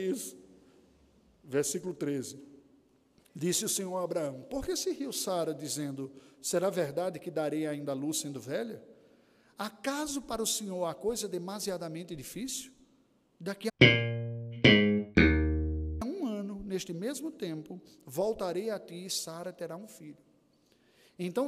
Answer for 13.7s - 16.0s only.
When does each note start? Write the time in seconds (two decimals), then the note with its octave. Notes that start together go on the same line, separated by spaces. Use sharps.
13.81 A#2
14.64 G#2
15.17 D#2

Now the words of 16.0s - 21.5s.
a um ano, neste mesmo tempo, voltarei a ti e Sara terá um filho. Então